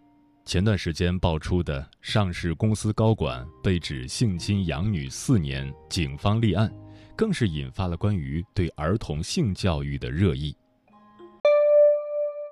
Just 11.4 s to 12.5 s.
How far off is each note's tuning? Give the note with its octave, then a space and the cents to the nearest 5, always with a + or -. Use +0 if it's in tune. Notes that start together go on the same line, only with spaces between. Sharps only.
D5 +5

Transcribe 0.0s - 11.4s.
前段时间爆出的上市公司高管被指性侵养女四年，警方立案，更是引发了关于对儿童性教育的热议。